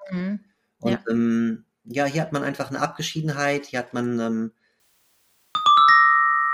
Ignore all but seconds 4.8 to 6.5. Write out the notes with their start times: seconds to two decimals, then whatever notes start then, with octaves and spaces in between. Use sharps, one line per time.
5.55 D#6
5.66 D6
5.77 E6
5.88 A#6